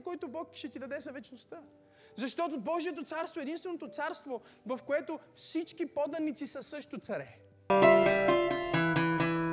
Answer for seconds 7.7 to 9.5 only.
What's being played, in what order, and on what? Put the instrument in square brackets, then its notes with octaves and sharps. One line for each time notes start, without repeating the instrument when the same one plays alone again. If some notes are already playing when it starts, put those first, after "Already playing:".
Already playing: [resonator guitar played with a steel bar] G3 [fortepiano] F5
[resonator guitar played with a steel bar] F4 [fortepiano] E5
[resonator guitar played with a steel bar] G3
F4
F4
E3
E3
E3